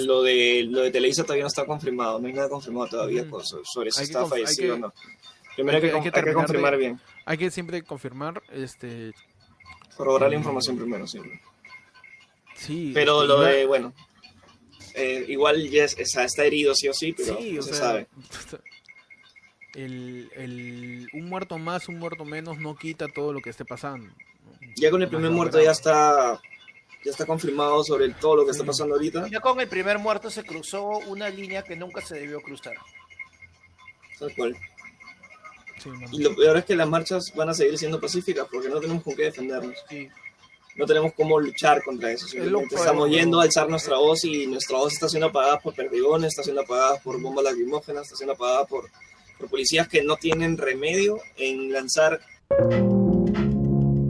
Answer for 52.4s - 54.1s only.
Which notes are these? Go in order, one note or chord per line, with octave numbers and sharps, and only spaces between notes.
C#5
A#2 C5
G3
G3
A#1
G#3
C#2
C#3
C#2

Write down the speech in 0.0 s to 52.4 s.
lo de lo de Televisa todavía no está confirmado, no hay nada confirmado todavía con- sobre si está fallecido o no. Primero hay que, hay hay confirmar de- bien, hay que siempre confirmar, este, corroborar la Mm. información primero siempre. sí. Pero este, lo de, bueno, eh, igual ya es- está, está herido sí o sí, pero sí, no o se sea, sabe. El, el, un muerto más, un muerto menos no quita todo lo que esté pasando. Ya con el primer muerto ya está ya está confirmado sobre el- todo lo que está pasando ahorita. ya con el primer muerto se cruzó una línea que nunca se debió cruzar Tal cual. Sí. Y lo peor es que las marchas van a seguir siendo pacíficas porque no tenemos con qué defendernos. sí No tenemos cómo luchar contra eso. Simplemente estamos yendo a alzar nuestra voz y nuestra voz está siendo apagada por perdigones, está siendo apagada por bombas lacrimógenas, está siendo apagada por, por policías que no tienen remedio en lanzar